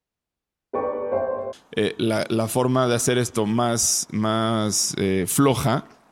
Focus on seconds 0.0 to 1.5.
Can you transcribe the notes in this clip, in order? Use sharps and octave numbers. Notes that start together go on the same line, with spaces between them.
A4 B4 D5 G5 A#5 C#6
C5 E5 G5